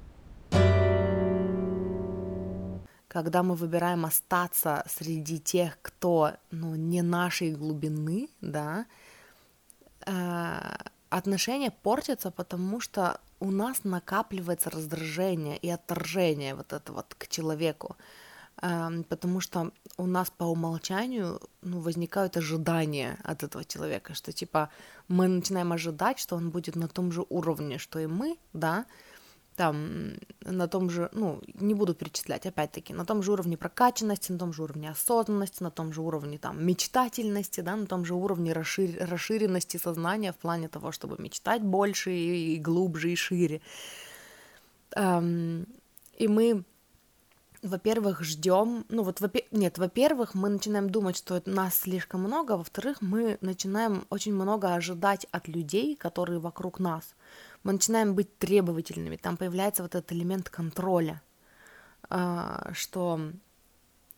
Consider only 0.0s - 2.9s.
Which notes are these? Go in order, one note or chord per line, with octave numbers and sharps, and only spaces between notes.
F#2 A2 F#3 G3 D5 E5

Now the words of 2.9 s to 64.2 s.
когда мы выбираем остаться среди тех, кто ну, не нашей глубины, да, э, отношения портятся, потому что у нас накапливается раздражение и отторжение вот это вот к человеку потому что у нас по умолчанию ну, возникают ожидания от этого человека, что типа мы начинаем ожидать, что он будет на том же уровне, что и мы, да, там на том же, ну, не буду перечислять, опять-таки, на том же уровне прокачанности, на том же уровне осознанности, на том же уровне там мечтательности, да, на том же уровне расшир... расширенности сознания в плане того, чтобы мечтать больше и, и глубже и шире. Эм, и мы во-первых, ждем, ну вот, во нет, во-первых, мы начинаем думать, что нас слишком много, во-вторых, мы начинаем очень много ожидать от людей, которые вокруг нас. Мы начинаем быть требовательными, там появляется вот этот элемент контроля, а, что,